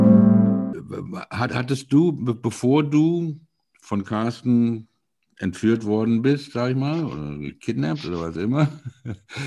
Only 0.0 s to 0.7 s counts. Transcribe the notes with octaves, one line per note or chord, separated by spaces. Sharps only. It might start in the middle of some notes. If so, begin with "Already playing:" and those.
Already playing: A2 G3 C4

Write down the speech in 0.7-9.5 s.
hattest du, bevor du von Carsten entführt worden bist, sag ich mal, oder gekidnappt oder was immer.